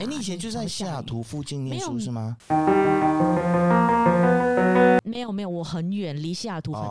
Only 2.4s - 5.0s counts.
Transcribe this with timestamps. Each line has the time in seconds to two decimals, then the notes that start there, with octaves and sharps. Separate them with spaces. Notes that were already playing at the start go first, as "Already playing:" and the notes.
2.50 D#3
2.67 G3
2.85 D#3
3.01 D#3
3.20 F3
3.37 F3
3.54 F3
3.70 A#3
3.89 A#3
4.06 F3
4.23 B3
4.40 B3
4.57 F#3
4.75 B3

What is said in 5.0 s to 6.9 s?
没有没有，我很远，离西雅图很远。